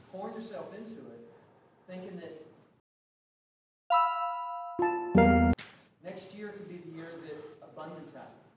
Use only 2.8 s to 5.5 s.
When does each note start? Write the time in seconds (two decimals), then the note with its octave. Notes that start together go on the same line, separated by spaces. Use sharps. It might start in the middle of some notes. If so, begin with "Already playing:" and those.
3.90 F5 B5 E6
4.79 F4 A5
5.15 E2 G3 A#3 A#4 F5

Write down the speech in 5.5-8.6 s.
next year could be the year that abundance happens.